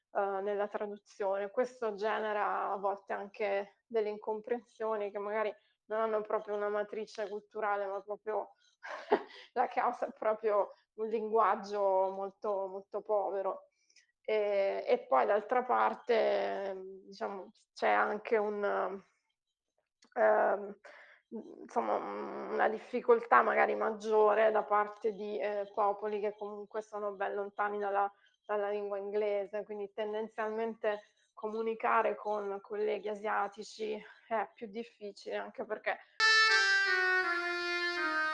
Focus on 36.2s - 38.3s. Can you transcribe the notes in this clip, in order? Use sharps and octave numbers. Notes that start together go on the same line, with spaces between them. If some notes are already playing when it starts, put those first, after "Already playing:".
Already playing: A4
G4
F#4
F4
D#4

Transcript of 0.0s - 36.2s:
eh, nella traduzione. Questo genera a volte anche delle incomprensioni che magari non hanno proprio una matrice culturale, ma proprio la causa è proprio un linguaggio molto, molto povero. E, e poi d'altra parte, diciamo, c'è anche un, eh, insomma, una difficoltà magari maggiore da parte di eh, popoli che comunque sono ben lontani dalla, dalla lingua inglese, quindi tendenzialmente comunicare con colleghi asiatici è più difficile anche perché